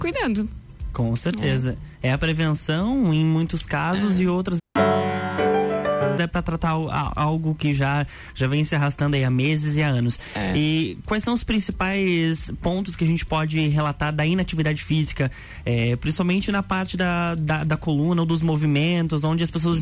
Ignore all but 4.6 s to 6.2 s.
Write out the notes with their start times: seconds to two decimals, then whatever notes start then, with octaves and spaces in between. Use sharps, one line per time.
4.75 G2 D3 F#3 E5
5.38 D2 D3 G3 F#5
5.54 G5
5.70 E5
5.85 D5
6.01 C#3 G3